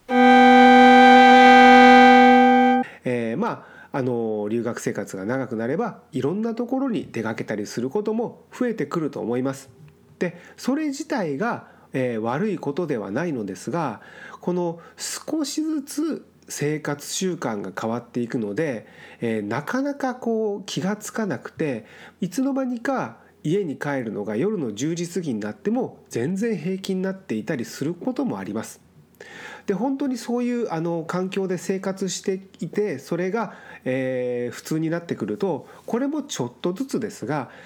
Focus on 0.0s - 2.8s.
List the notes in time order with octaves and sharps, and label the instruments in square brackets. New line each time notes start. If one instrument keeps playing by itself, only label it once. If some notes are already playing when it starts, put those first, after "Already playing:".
[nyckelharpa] B3 G5